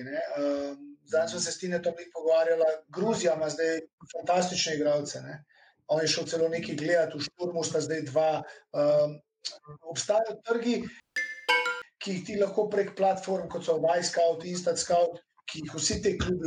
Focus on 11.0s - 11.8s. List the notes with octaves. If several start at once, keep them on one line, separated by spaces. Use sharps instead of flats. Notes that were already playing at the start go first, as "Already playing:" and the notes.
A6 C7
B4 A5 B5 G6 C#7 F#7
F6